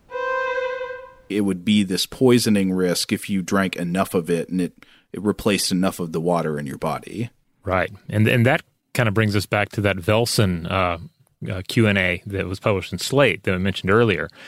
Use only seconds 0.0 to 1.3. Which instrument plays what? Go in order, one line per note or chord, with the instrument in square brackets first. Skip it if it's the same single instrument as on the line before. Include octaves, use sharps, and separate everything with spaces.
[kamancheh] B4 C5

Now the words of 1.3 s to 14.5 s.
It would be this poisoning risk if you drank enough of it and it, it replaced enough of the water in your body. Right. And, and that kind of brings us back to that Velsen uh, uh, Q and A that was published in Slate that I mentioned earlier.